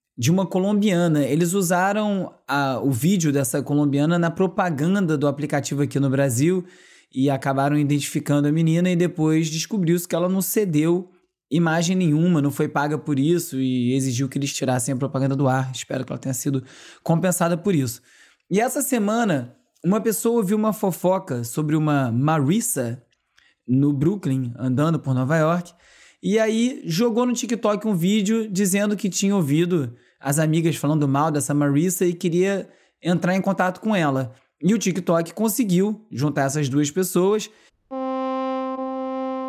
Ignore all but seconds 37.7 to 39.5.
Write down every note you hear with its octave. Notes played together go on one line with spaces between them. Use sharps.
C4
C4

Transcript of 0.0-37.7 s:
de uma colombiana. Eles usaram a, o vídeo dessa colombiana na propaganda do aplicativo aqui no Brasil e acabaram identificando a menina e depois descobriu-se que ela não cedeu imagem nenhuma, não foi paga por isso e exigiu que eles tirassem a propaganda do ar. Espero que ela tenha sido compensada por isso. E essa semana, uma pessoa ouviu uma fofoca sobre uma Marissa no Brooklyn, andando por Nova York. E aí jogou no TikTok um vídeo dizendo que tinha ouvido as amigas falando mal dessa Marissa e queria entrar em contato com ela. E o TikTok conseguiu juntar essas duas pessoas.